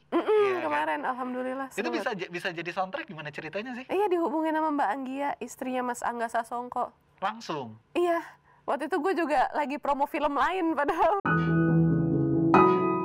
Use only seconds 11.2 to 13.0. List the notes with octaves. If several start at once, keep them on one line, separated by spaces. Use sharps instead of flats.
E2 D#6 F#6
E3
E2
C#3
C#3
E3
F#3 B5 D#6
E4